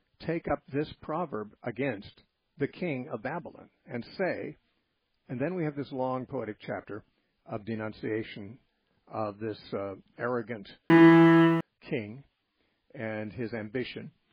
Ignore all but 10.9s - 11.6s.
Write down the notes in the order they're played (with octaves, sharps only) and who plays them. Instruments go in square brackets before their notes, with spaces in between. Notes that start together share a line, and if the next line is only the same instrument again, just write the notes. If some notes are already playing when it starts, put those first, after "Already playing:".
Already playing: [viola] E3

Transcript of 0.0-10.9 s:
Take up this proverb against the king of Babylon and say, and then we have this long poetic chapter of denunciation of this uh, arrogant